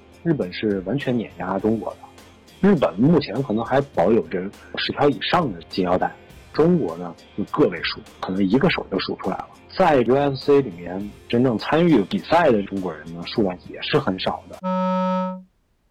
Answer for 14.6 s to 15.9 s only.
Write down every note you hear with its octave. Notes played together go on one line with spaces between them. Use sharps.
F#3